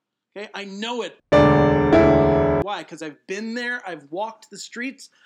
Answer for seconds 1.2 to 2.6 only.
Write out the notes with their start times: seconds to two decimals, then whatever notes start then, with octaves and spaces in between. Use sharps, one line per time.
1.32 E1 D2 D3 D5
1.92 E1 D2 D3 E4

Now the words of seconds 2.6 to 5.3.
Why? Because I've been there, I've walked the streets,